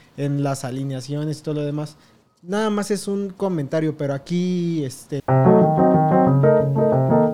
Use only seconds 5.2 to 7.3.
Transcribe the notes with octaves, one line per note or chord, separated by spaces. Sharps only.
C3
F#3 A3 D#4
D#3
F#3 C4 D#4
D#3
F#3 C4 D#4
C#3
A3 D#4 A#4
C#3
A3 D#4 A#4
C3
D#3 A#3 D#4 A4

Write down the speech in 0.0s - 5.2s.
en las alineaciones y todo lo demás. Nada más es un comentario, pero aquí este,